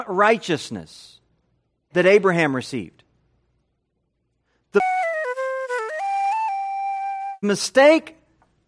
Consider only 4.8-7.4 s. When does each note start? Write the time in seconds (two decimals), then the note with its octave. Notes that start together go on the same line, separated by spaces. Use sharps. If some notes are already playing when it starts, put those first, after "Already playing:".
Already playing: F#5
5.03 E5
5.14 D#5
5.24 B4
5.35 C5
5.68 B4
5.79 A4
5.89 D#5
6.00 G5
6.32 A5
6.48 G5